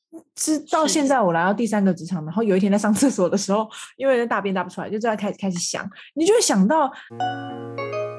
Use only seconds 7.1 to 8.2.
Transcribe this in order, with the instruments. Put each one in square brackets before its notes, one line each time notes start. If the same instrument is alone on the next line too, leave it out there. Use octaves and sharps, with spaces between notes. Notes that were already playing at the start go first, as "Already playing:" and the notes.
Already playing: [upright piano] A#2
[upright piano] C#4 [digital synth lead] F#5
[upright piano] A#2
[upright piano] G#4 [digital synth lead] C#5
[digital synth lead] D#5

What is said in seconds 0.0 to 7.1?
是到现在我来到第三个职场，然后有一天在上厕所的时候，因为大便大不出来，就在开始开始想，你就会想到。